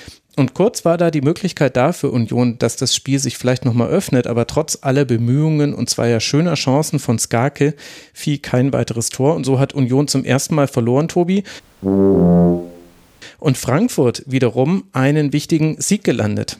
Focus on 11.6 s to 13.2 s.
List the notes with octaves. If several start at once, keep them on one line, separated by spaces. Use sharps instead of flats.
G2
F2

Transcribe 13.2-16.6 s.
und Frankfurt wiederum einen wichtigen Sieg gelandet.